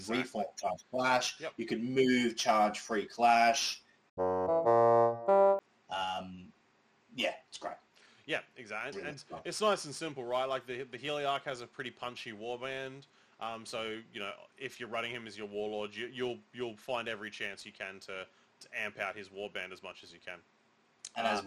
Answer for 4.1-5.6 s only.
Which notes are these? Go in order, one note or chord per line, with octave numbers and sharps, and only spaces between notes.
F#2
E3
A#2
G3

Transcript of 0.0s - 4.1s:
Exactly. reform charge clash. Yep. You can move charge free clash.